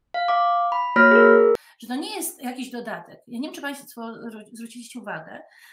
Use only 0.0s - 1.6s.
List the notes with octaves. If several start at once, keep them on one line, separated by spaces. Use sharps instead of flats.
F5
F5 D6
B5
A#3 F#4 C#5 B5 F6 A#6
G#4 A#4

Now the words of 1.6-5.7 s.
Że to nie jest jakiś dodatek. Ja nie wiem, czy Państwo zwróciliście uwagę,